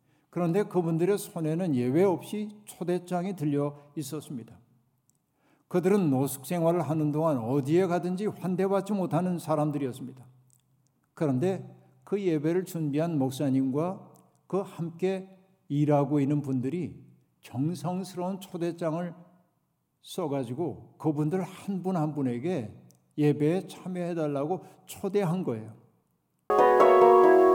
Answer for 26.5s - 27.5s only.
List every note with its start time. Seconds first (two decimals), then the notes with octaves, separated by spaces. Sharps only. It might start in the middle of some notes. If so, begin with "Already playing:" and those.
Already playing: G#3 F#4 G#4 C#5
26.58 B3 B4 D#5
26.80 A#3 C#5 E5
27.01 A#3
27.23 E4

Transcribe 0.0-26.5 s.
그런데 그분들의 손에는 예외 없이 초대장이 들려 있었습니다. 그들은 노숙 생활을 하는 동안 어디에 가든지 환대받지 못하는 사람들이었습니다. 그런데 그 예배를 준비한 목사님과 그 함께 일하고 있는 분들이 정성스러운 초대장을 써가지고 그분들 한 분한 한 분에게 예배에 참여해달라고 초대한 거예요.